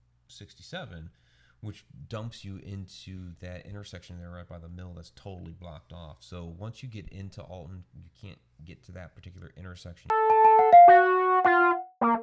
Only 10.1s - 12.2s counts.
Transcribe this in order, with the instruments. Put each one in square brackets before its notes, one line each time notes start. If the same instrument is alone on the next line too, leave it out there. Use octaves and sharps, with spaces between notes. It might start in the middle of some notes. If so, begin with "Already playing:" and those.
Already playing: [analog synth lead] A4
[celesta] A5
A5
F#5
F5
[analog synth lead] F#4
[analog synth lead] F4 [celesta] F#5
[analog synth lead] A#3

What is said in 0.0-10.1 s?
67, which dumps you into that intersection there right by the mill that's totally blocked off. So once you get into Alton, you can't get to that particular intersection.